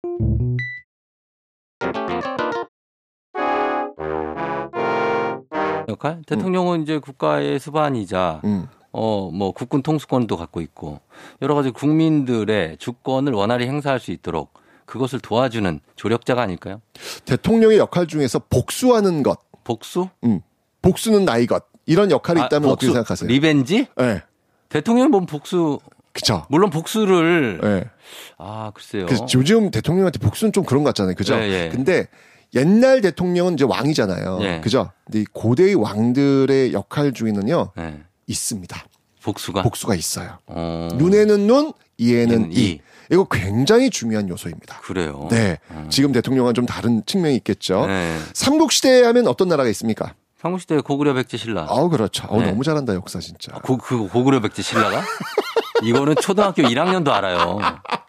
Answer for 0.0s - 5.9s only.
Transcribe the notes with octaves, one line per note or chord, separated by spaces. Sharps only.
F4
C#2 A2
B2
B6
F2 C3 F#3 G3 A#4
A3 C#4 G4
F2 F3 A#3 B3
C4 C#5 D5
A#3 D4 D#4 F4 B4
F4 A#4
C4 D4 E4 F#4 G#4
D#2
C#2 C#3 E3
A2 C3 D#3 A3 F4 A#4
G2 D#3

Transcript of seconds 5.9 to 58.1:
역할? 대통령은 이제 국가의 수반이자 음. 어, 뭐, 국군 통수권도 갖고 있고, 여러 가지 국민들의 주권을 원활히 행사할 수 있도록 그것을 도와주는 조력자가 아닐까요? 대통령의 역할 중에서 복수하는 것, 복수? 음. 복수는 나의 것 이런 역할이 아, 있다면 어떻게 복수, 생각하세요? revenge? 네, 대통령은 뭔 복수, 그쵸. 물론 복수를, 네. 아, 글쎄요. 요즘 대통령한테 복수는 좀 그런 것 같잖아요. 그죠? 예, 예. 근데 옛날 대통령은 이제 왕이잖아요. 예. 그죠? 근데 이 고대의 왕들의 역할 중에는요, 네. 있습니다. 복수가. 복수가 있어요. 어, 눈에는 눈, 이에는 이. 이. 이거 굉장히 중요한 요소입니다. 그래요. 네. 지금 대통령은 좀 다른 측면이 있겠죠. 네. 삼국시대 하면 어떤 나라가 있습니까? 삼국시대 고구려 백제 신라. 아우, 그렇죠. 어우, 네. 너무 잘한다, 역사 진짜. 고, 그 고구려 백제 신라가? 이거는 초등학교 1학년도 알아요.